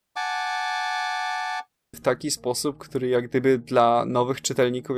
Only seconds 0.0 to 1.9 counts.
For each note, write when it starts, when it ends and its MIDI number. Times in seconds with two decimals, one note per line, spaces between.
0.16 1.59 78
0.16 1.59 80
0.16 1.59 81
0.16 1.59 86